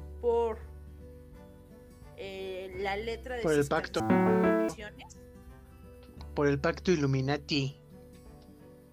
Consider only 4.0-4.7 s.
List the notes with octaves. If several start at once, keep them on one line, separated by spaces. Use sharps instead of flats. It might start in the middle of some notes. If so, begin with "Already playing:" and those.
Already playing: A2
F#3
A3
E4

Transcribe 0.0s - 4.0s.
por eh, la letra de Por el sus pacto.